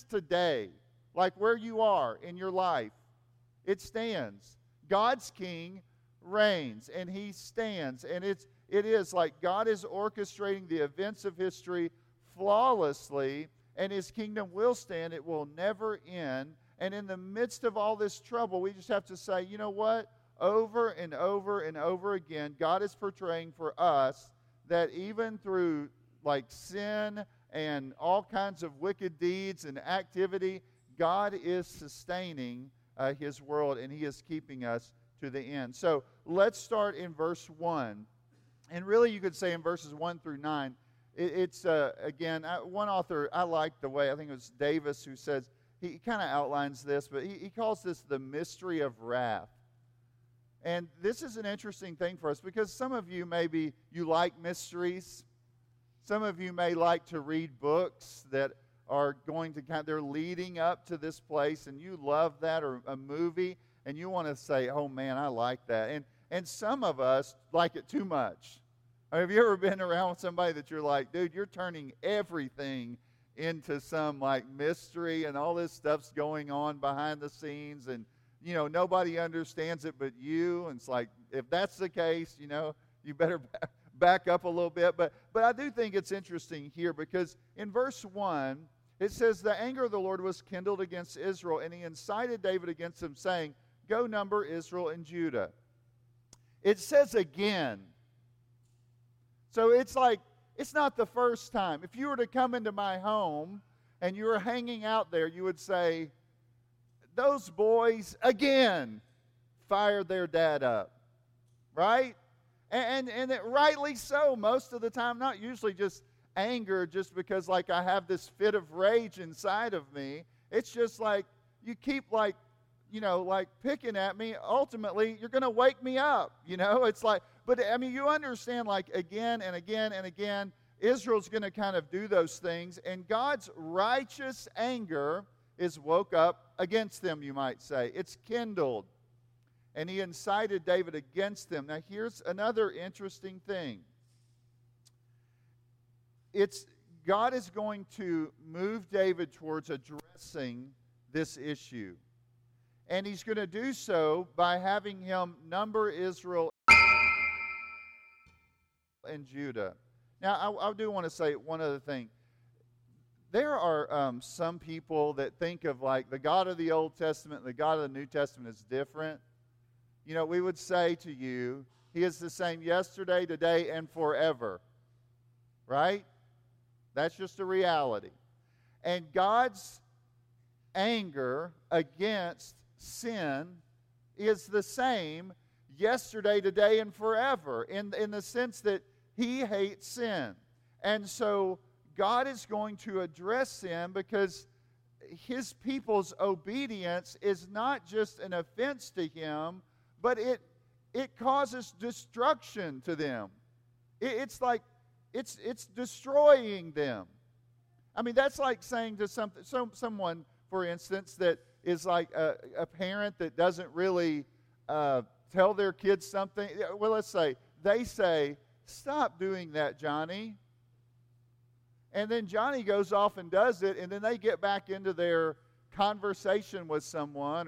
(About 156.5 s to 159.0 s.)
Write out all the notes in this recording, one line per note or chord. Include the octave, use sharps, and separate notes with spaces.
E6 C7 D7 D#7